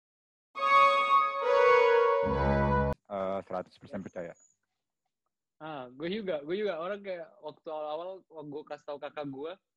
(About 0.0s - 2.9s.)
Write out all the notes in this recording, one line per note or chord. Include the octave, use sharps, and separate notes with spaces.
C#5 C#6 D#6
A#4 B4 C#5
C#2 B4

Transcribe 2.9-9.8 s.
eh, 100% percaya. Ah, gue juga, gue juga orang kayak waktu awal-awal gue kasih tau kakak gue,